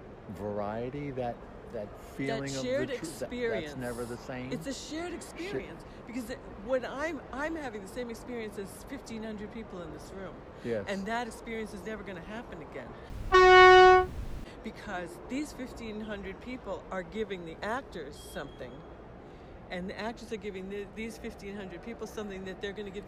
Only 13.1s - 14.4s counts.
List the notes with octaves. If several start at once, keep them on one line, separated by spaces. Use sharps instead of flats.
F#4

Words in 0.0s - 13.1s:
variety, that that feeling that shared of the tr- that- experience. that's never the same. It's a shared experience because it, when I'm I'm having the same experience as 1,500 people in this room, Yes. and that experience is never going to happen again